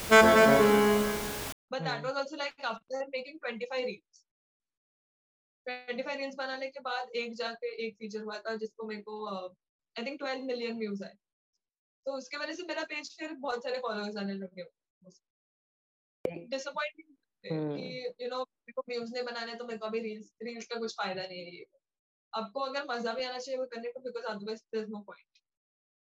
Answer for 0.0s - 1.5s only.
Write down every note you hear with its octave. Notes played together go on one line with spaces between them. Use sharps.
A3
F2
A3
C#3
G#3